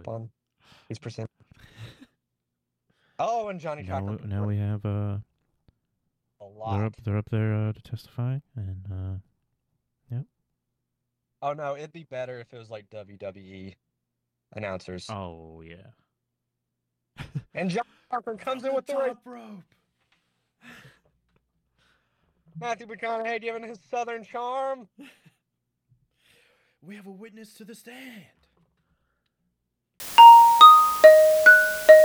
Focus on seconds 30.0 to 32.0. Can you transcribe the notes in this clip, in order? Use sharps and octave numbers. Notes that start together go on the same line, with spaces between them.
A#5
D#6
D#5
F#6
D#5